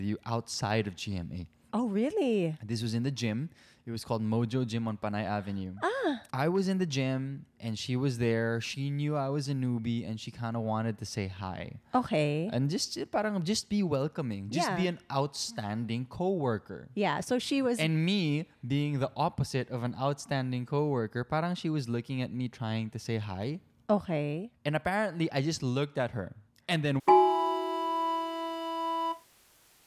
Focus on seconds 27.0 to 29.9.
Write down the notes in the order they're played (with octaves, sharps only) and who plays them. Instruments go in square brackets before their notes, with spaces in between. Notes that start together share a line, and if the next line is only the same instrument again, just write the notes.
[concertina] E4 B5 [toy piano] F#4 G#5